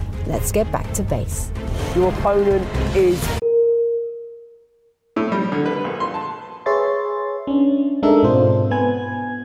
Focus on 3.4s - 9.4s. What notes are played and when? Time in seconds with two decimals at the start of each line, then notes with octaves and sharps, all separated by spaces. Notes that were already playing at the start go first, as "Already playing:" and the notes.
3.42 A#4
5.16 A2
5.32 G3
5.52 D3
5.66 B4
5.84 A#1
6.00 C6
6.14 A5
6.66 G#4 B4 C#5 E5 C6 A6
7.47 C#4 D4
8.03 G#3 D4 D#4 A4 A#4 E5
8.23 G#2 B2 C4 F4 C5
8.71 B3 B4 G#5 G#6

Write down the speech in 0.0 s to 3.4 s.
let's get back to base. Your opponent is